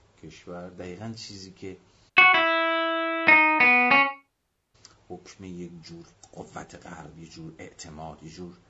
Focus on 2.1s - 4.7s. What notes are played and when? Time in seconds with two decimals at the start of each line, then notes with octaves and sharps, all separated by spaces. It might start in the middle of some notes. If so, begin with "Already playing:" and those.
2.18 F#4
2.34 E4
3.28 D#4
3.60 B3
3.91 C#4